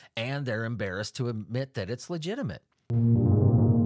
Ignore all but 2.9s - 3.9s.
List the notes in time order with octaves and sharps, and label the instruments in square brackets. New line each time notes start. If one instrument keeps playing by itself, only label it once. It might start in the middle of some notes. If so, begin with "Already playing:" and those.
Already playing: [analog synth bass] A#2
G2
A#2
G#2
C3
A#2
G#2
A#2